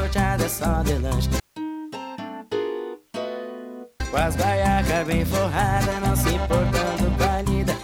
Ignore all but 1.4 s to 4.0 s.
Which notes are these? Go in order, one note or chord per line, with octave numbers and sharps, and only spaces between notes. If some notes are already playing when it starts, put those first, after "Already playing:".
D#4
C4 C5 A5 A#5
A3 C4 D4
B3 D4 F4 F#4 G#4 A#4
A3 B3 F4 F#4 B4 D#5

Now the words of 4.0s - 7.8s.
Com as baiacas bem forradas, não se importando com a lida.